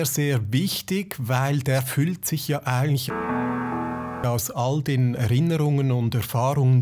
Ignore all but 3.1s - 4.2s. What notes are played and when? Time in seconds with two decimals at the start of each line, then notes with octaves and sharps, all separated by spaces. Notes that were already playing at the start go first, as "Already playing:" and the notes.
Already playing: E2 F#3 A3
3.29 B2
3.72 E2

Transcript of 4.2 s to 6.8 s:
aus all den Erinnerungen und Erfahrungen,